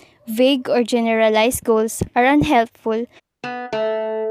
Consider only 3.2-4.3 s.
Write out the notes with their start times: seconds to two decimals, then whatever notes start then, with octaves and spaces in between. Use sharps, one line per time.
3.44 B3
3.73 A3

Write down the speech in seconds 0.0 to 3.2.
Vague or generalized goals are unhelpful